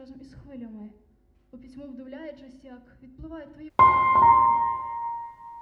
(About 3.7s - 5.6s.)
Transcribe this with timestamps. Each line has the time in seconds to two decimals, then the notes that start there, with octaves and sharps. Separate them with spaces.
3.79 C6
4.15 C6
4.22 A#5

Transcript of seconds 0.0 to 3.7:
разом із хвилями, у пітьму вдивляючись, як відпливають твої